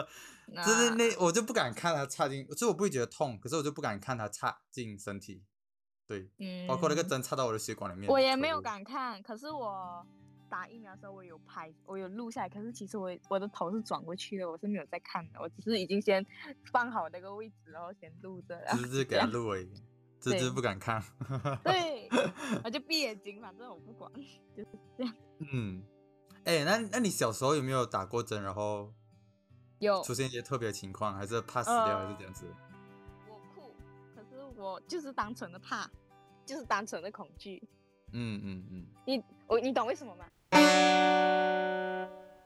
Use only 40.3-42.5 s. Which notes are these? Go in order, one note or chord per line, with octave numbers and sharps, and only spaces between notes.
F#3 D4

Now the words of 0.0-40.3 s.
就是那我就不敢看它插进，就我不会觉得痛，可是我就不敢看它插进身体，对，嗯包括那个针插到我的血管里面，我也没有。敢看，可是我打疫苗的时候我有拍，我有录下来。可是其实我我的头是转过去的，我是没有在看的，我只是已经先放好那个位置，然后先录着了。只是给他录而已，只对是不敢看。对，我就闭眼睛，反正我不管，就是这样。嗯，哎、那那你小时候有没有打过针，然后有出现一些特别情况，还是怕死掉，呃还是这样子？我酷，可是我就是单纯的怕，就是单纯的恐惧。嗯嗯嗯，你我你懂为什么吗？